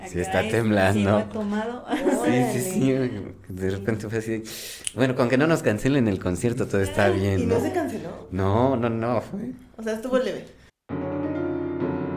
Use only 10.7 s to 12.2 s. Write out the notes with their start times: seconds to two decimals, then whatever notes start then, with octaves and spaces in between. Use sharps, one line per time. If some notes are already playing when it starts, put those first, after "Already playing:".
10.89 F#1 F#2 D3 F#3
11.01 C#4
11.12 D4
11.23 D#4
11.35 F4
11.80 F#1 F2 D3 F#3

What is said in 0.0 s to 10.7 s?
sí está Sí, temblando. tomado. Sí, sí, sí. De repente fue así. Bueno, con que no nos cancelen el concierto, todo está bien, ¿Y ¿no? no se canceló? No, no, no. Fue... O sea, estuvo leve.